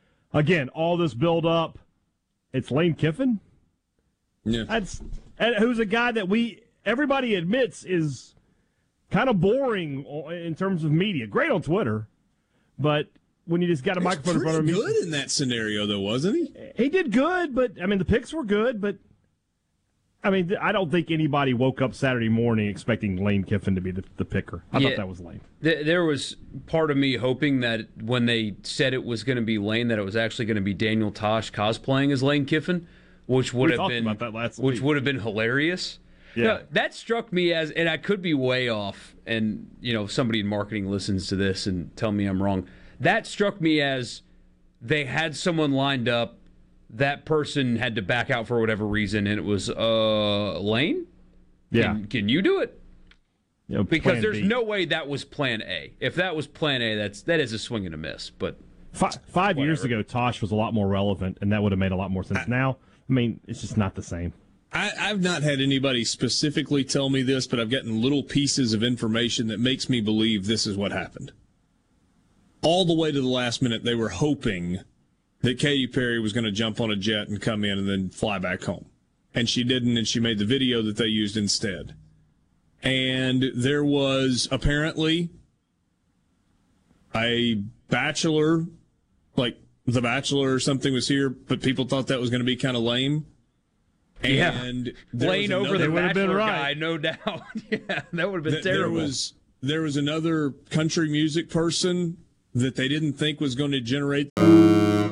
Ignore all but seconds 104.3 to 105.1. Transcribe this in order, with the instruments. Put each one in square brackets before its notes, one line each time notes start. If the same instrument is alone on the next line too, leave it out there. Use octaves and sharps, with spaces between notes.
[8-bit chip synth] G#2 [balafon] F3 E4